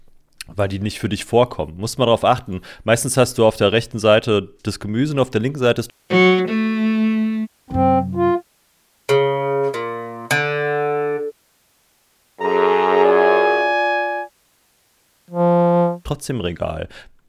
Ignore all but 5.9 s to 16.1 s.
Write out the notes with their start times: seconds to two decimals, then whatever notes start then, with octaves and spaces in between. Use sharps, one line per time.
6.10 F#3
6.49 A3
7.71 F#2 C3 C4
8.15 F4
9.09 C#3
9.74 A#2
10.31 D3
12.41 F#2 G#4 A4 A#5
13.04 F4 D5 G#5
15.30 F3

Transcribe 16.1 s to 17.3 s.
trotzdem Regal